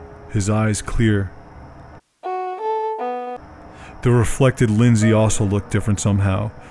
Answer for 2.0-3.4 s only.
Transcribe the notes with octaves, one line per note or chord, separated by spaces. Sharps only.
F#4
A4
B3